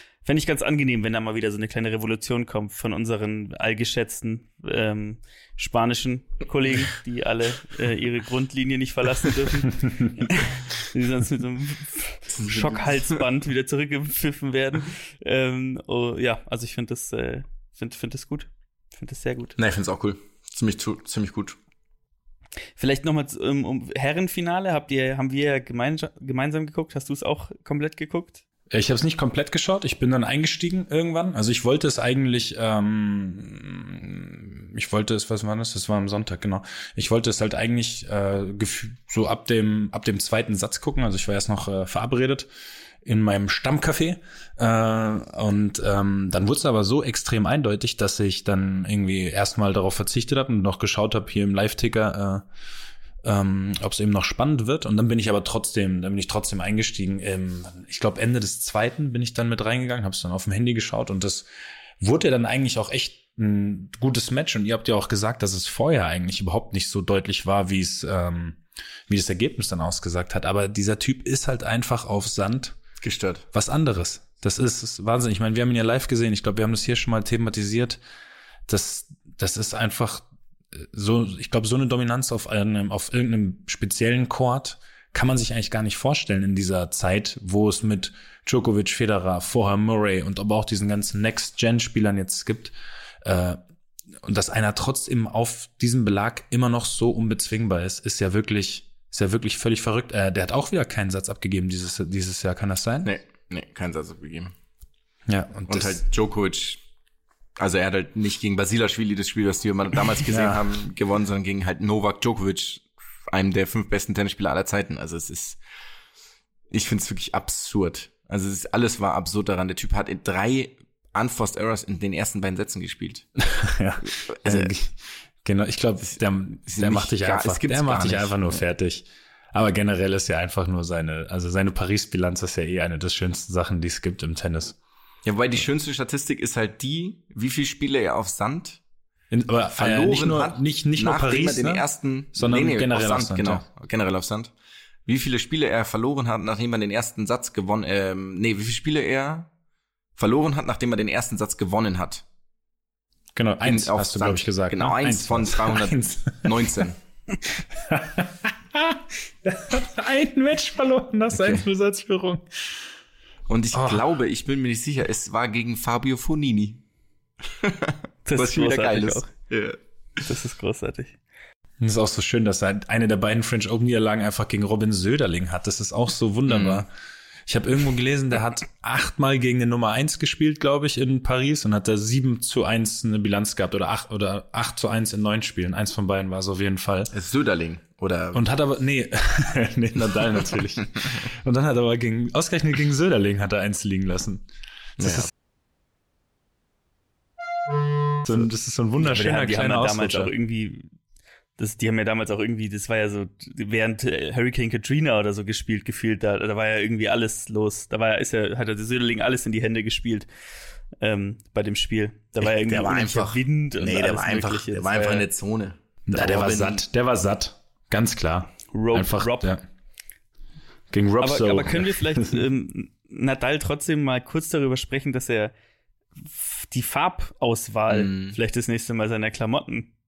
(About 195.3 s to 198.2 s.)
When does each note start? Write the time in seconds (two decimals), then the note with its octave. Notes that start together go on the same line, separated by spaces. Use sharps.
197.39 F5
197.67 D3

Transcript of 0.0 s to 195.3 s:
fände ich ganz angenehm, wenn da mal wieder so eine kleine Revolution kommt von unseren allgeschätzten ähm, spanischen Kollegen, die alle äh, ihre Grundlinie nicht verlassen dürfen. die sonst mit so einem Schockhalsband wieder zurückgepfiffen werden. Ähm, oh, ja, also ich finde das, äh, finde find das gut. Finde das sehr gut. Nee, ich find's auch cool. Ziemlich, zu- ziemlich gut. Vielleicht nochmal um, um Herrenfinale, habt ihr, haben wir ja gemeinsam, gemeinsam geguckt? Hast du es auch komplett geguckt? Ich habe es nicht komplett geschaut. Ich bin dann eingestiegen irgendwann. Also ich wollte es eigentlich, ähm, ich wollte es, was war das? Das war am Sonntag, genau. Ich wollte es halt eigentlich äh, so ab dem ab dem zweiten Satz gucken. Also ich war erst noch äh, verabredet in meinem Stammcafé äh, und ähm, dann wurde es aber so extrem eindeutig, dass ich dann irgendwie erstmal darauf verzichtet habe und noch geschaut habe hier im Live-Ticker. Äh, ähm, ob es eben noch spannend wird. Und dann bin ich aber trotzdem, dann bin ich trotzdem eingestiegen. Ähm, ich glaube, Ende des zweiten bin ich dann mit reingegangen, habe es dann auf dem Handy geschaut und das wurde ja dann eigentlich auch echt ein gutes Match und ihr habt ja auch gesagt, dass es vorher eigentlich überhaupt nicht so deutlich war, wie es ähm, wie das Ergebnis dann ausgesagt hat. Aber dieser Typ ist halt einfach auf Sand Gestört. was anderes. Das ist, ist Wahnsinn. Ich meine, wir haben ihn ja live gesehen. Ich glaube, wir haben das hier schon mal thematisiert. Das, das ist einfach so, ich glaube, so eine Dominanz auf einem, auf irgendeinem speziellen Chord kann man sich eigentlich gar nicht vorstellen in dieser Zeit, wo es mit Djokovic, Federer, vorher Murray und aber auch diesen ganzen Next-Gen-Spielern jetzt gibt. Äh, und dass einer trotzdem auf diesem Belag immer noch so unbezwingbar ist, ist ja wirklich, ist ja wirklich völlig verrückt. Äh, der hat auch wieder keinen Satz abgegeben dieses, dieses Jahr, kann das sein? Nee, nee, kein Satz abgegeben. Ja, und, Und halt Djokovic, also er hat halt nicht gegen Basilashvili das Spiel, was wir mal damals gesehen Ja. haben, gewonnen, sondern gegen halt Novak Djokovic, einem der fünf besten Tennisspieler aller Zeiten. Also es ist, ich finde es wirklich absurd. Also ist, alles war absurd daran. Der Typ hat in drei Unforced Errors in den ersten beiden Sätzen gespielt. ja. Also- Äh, genau, ich glaube, der, der macht dich gar- einfach, der macht dich einfach nur fertig. Aber generell ist ja einfach nur seine, also seine Paris-Bilanz ist ja eh eine der schönsten Sachen, die es gibt im Tennis. Ja, wobei die schönste Statistik ist halt die, wie viele Spiele er auf Sand In, aber verloren äh, nicht nur, hat, nicht, nicht nur Paris, er den ne? ersten, sondern generell auf auf Sand, Sand, genau, ja. generell auf Sand. Wie viele Spiele er verloren hat, nachdem er den ersten Satz gewonnen, ähm, nee, wie viele Spiele er verloren hat, nachdem er den ersten Satz gewonnen hat. Genau, eins auf hast du, Sand. glaube ich, gesagt. Genau, ne? eins von war's. 219. Ein Match verloren nach seiner Besatzführung. Und ich Oh. glaube, ich bin mir nicht sicher, es war gegen Fabio Fonini. Das was ist wieder großartig geil ist. auch. Ja. Das ist großartig. Und es ist auch so schön, dass er eine der beiden French Open Niederlagen einfach gegen Robin Söderling hat. Das ist auch so wunderbar. Mhm. Ich habe irgendwo gelesen, der hat achtmal gegen den Nummer eins gespielt, glaube ich, in Paris und hat da sieben zu eins eine Bilanz gehabt oder acht oder acht zu eins in neun Spielen. Eins von beiden war es auf jeden Fall. Ist Söderling. Oder Und hat aber, nee, nee, Nadal natürlich. Und dann hat er aber gegen, ausgerechnet gegen Söderling hat er eins liegen lassen. Das Ja, ist